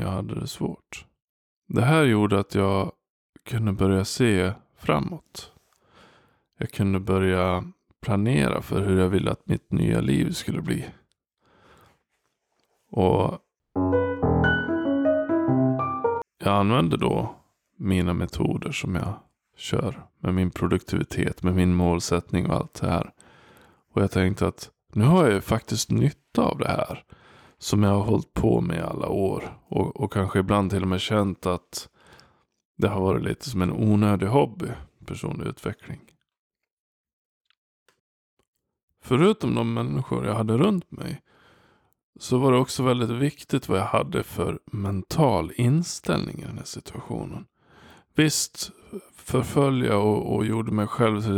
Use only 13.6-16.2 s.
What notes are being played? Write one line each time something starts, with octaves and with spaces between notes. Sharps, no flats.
F#2
B4
E1
F#6
E4
C#4
D#5
E4
C3
D6
A#4